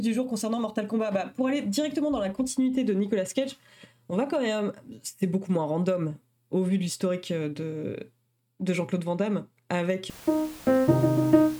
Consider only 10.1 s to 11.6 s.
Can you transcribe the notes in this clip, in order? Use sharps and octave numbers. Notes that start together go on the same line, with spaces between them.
D#4
C4
C3 D#3 D#4
D#4
D#4
D#4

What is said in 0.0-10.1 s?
du jour concernant Mortal Kombat bah, Pour aller directement dans la continuité de Nicolas Cage, on va quand même. C'est beaucoup moins random au vu de l'historique de, de Jean-Claude Van Damme avec